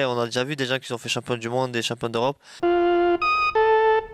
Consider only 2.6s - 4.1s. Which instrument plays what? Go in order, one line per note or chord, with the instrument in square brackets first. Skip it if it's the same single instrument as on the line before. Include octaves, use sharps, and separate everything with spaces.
[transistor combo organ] F4
D#6
A4